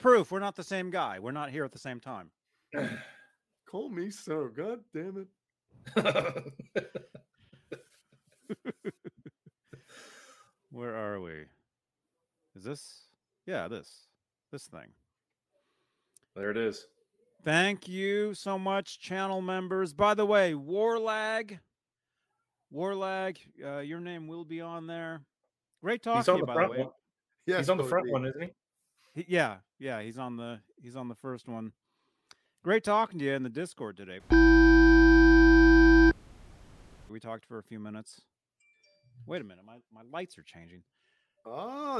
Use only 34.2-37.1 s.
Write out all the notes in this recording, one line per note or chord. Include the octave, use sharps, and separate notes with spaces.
G1 E4 G6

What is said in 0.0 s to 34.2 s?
proof. We're not the same guy. We're not here at the same time. Call me so. God damn it. Where are we? Is this? Yeah, this. This thing. there it is. Thank you so much, channel members. By the way, Warlag, Warlag, uh, your name will be on there. Great talking to you, the by the way. one. Yes, He's on the front Cody. one, isn't he? He- yeah, yeah, he's on the he's on the first one. Great talking to you in the Discord today.